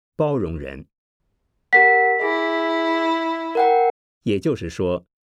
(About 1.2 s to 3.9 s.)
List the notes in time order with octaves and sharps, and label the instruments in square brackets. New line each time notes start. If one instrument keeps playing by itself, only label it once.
[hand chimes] G4 A#4 F#5 [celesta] B6
[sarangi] E4 [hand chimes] G#4
[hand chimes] A#4 F#5 G5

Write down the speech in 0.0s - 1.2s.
包容人，